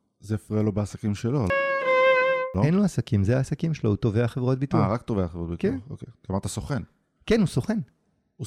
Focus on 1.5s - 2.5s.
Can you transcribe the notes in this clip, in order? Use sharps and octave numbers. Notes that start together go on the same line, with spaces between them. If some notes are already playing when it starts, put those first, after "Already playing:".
Already playing: C#5
C5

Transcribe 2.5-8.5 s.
לא? אין לו עסקים, זה העסקים שלו, הוא תובע חברות ביטוח. אה, רק תובע חברות ביטוח. כן. אוקיי. אמרת סוכן. כן, הוא סוכן. הוא